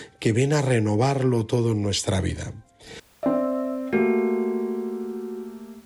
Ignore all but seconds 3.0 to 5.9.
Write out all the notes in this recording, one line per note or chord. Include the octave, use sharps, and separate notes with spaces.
C4 D5 E5
A3 A#3 F#4 G4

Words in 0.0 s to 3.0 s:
que viene a renovarlo todo en nuestra vida.